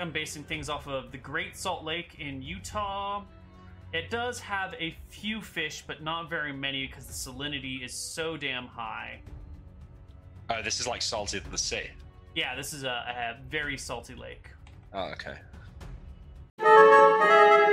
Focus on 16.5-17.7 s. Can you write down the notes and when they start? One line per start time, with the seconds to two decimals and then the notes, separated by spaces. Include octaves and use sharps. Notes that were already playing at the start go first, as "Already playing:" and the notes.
16.61 A4 D#5
16.76 C#5
16.91 C#5
17.20 G#4 D#5
17.29 E5
17.38 D#5
17.51 E5